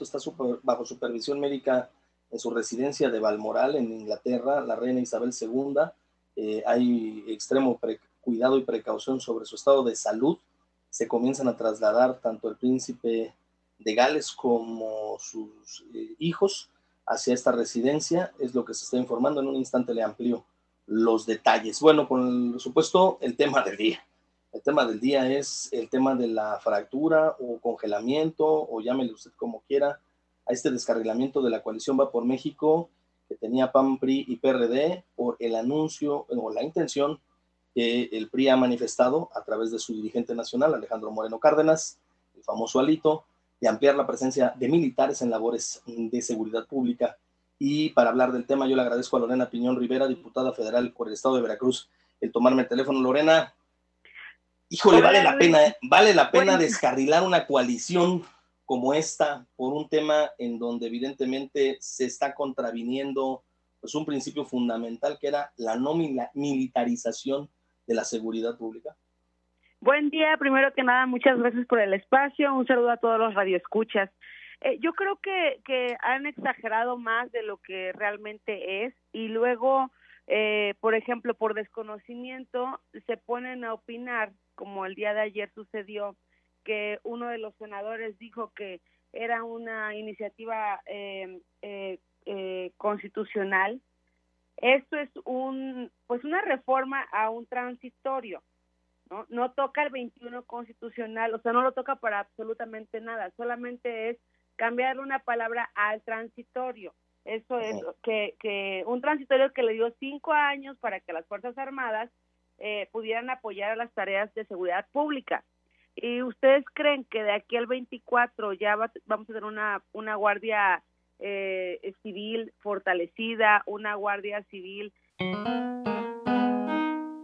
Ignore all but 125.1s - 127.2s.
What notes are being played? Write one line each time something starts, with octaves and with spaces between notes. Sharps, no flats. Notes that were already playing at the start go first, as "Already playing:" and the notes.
F#3
G#3
A#3 B3
G#3 A#3
G#3 B3
D#4